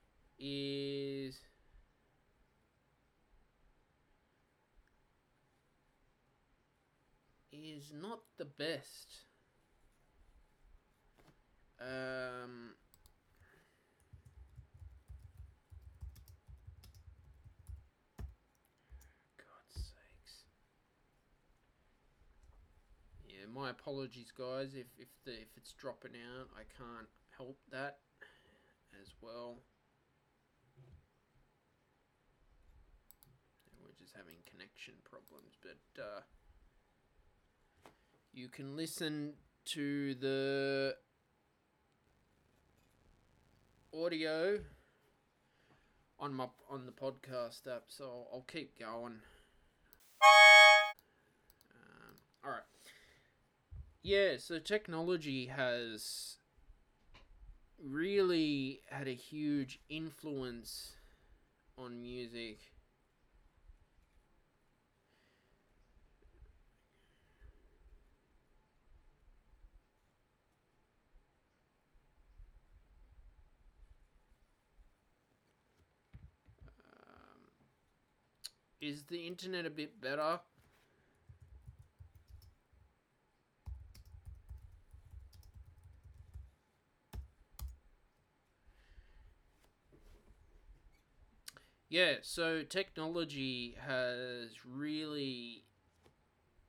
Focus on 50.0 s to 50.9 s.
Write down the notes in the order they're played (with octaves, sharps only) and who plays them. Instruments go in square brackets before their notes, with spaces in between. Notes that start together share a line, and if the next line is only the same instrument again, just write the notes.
[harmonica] D#5 G#5 C#6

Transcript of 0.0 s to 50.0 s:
is is not the best. Um, God's sakes. Yeah, my apologies, guys. If if the if it's dropping out, I can't help that as well. We're just having connection problems, but. Uh, you can listen to the audio on my on the podcast app, so I'll keep going.